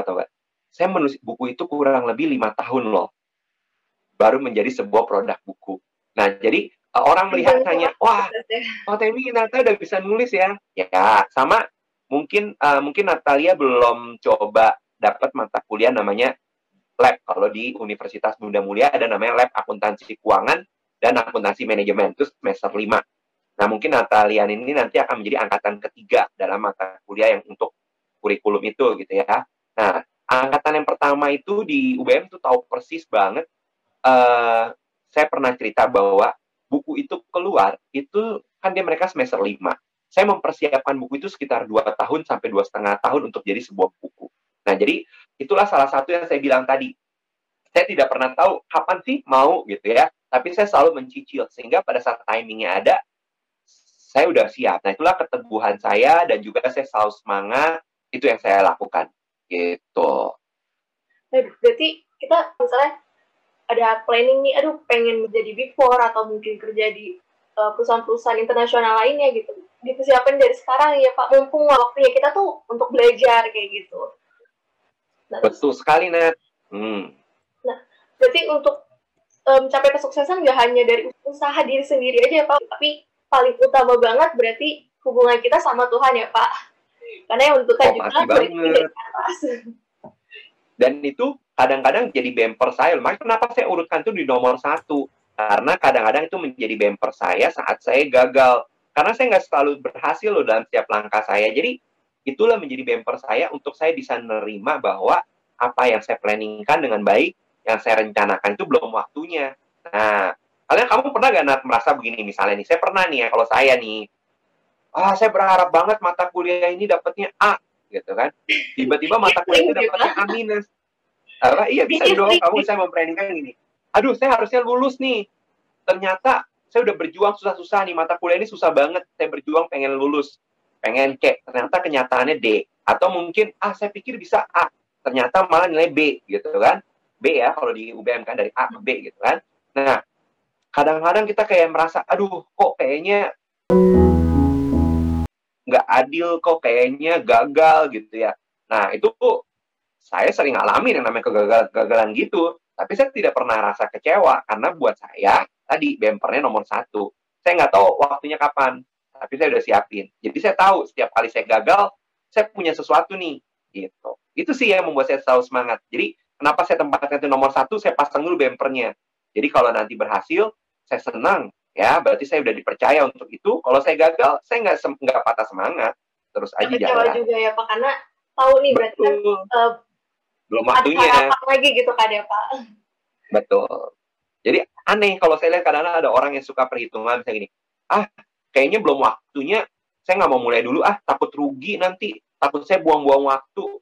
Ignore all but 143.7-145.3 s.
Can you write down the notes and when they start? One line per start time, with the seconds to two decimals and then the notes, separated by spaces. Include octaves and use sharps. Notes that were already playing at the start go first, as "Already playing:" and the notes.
Already playing: F#3 B4
143.94 E2
144.33 C#3
144.72 E2